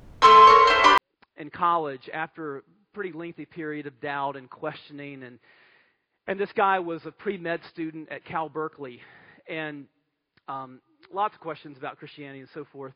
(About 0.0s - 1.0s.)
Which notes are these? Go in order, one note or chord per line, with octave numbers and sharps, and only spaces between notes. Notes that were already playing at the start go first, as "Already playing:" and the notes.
A3 A4 C6 E6
A#4 C#5
E4 C5
D4 G4 B5 C6